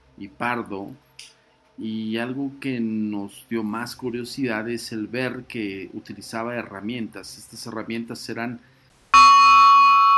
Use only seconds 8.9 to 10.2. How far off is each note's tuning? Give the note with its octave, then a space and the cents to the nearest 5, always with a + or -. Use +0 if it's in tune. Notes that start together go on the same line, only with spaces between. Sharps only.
C#6 +10 E6 +0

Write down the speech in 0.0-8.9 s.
y pardo, y algo que nos dio más curiosidad es el ver que utilizaba herramientas. Estas herramientas eran